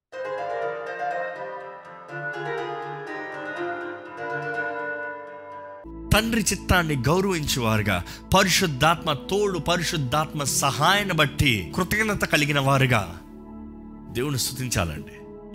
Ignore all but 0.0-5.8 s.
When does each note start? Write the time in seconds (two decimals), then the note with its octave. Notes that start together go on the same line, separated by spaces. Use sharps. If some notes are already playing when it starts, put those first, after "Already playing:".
0.12 G2 C5 D#5
0.25 G#4 C5
0.38 G2 D5 F5
0.49 A#4 D5
0.61 F3 A#4 D5
0.86 F3 C5 D#5
0.99 D5 F5
1.11 F2 C5 D#5
1.36 G3
1.60 F2
1.85 F2
2.08 D3 D4 F4
2.33 D3 F4 G#4
2.45 G4 A#4
2.57 D3 F4 G#4
2.82 D3
3.07 G#2 D#4 G4
3.32 G#2 D4
3.45 D#4
3.56 G#2 D4 F4
3.81 G#2
4.05 G2
4.17 A#3 D4
4.30 D3 A#3
4.42 A#3 D4
4.54 G2 A#3 D4
4.79 G2
5.03 G2
5.27 G2
5.52 G2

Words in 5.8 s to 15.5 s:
తండ్రి చిత్తాన్ని గౌరవించేవారుగా పరిశుద్ధాత్మ తోడు పరిశుద్ధాత్మ సహాయాన్ని బట్టి కృతజ్ఞత కలిగిన వారుగా దేవుని స్థుతించాలండి